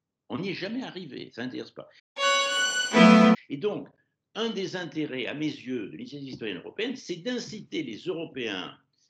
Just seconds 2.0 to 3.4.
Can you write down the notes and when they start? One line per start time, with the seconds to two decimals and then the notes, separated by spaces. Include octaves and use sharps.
2.17 C#5 F#6
2.48 F#6
2.91 F3 F#3 A3 B3 E4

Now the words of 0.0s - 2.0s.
On n'y est jamais arrivé, ça n'intéresse pas.